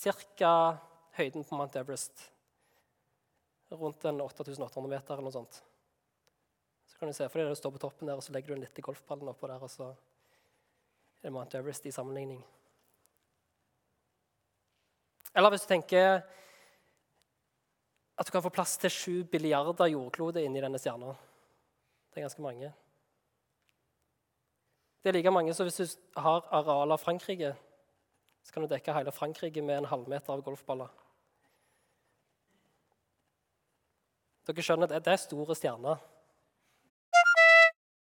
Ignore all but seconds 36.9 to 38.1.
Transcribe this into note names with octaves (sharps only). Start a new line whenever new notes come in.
F5
F6
E5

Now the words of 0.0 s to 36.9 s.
ca. høyden på Mount Everest. Rundt en 8800 meter eller noe sånt. Så kan du se for deg det står på toppen der, og så legger du den litt i golfballen oppå der, og så er det Mount Everest i sammenligning. Eller hvis du tenker at du kan få plass til sju billiarder jordkloder inni denne stjerna. Det er ganske mange. Det er like mange som hvis du har areal av Frankrike, så kan du dekke hele Frankrike med en halvmeter av golfballer. Dere skjønner at det er store stjerner.